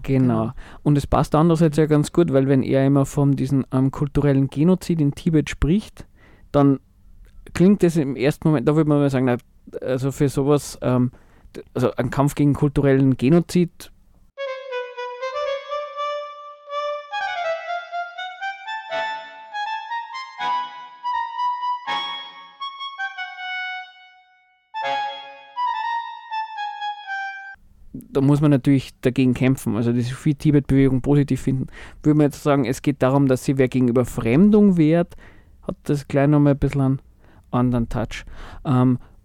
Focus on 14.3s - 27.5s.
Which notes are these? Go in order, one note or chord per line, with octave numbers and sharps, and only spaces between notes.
C#5
C5
B4
B4
C5
D5
C#5
D5
D5
D5
G#5
G5
F#5
F5
E5
F5
F5
F#5
G5
A5
E5 F#5 A5
G#5
A5
A#5
C6
F#5 G#5 B5
B5
A#5
B5
B5
G#5 A#5 C#6
C#6
C#6
G5
F#5
F#5
A5
C#5 F5 G#5
B5
A#5
A5
A#5
A5
G#5
G#5
G5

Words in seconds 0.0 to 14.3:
Genau. Und es passt andererseits ja ganz gut, weil wenn er immer von diesem ähm, kulturellen Genozid in Tibet spricht, dann klingt das im ersten Moment, da würde man mal sagen, na, also für sowas, ähm, also ein Kampf gegen kulturellen Genozid,